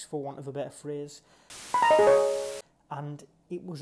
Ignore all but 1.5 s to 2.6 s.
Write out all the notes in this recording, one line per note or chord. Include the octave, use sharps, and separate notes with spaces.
B5
A#5
D#5
G#4
C#5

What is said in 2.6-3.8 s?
and it was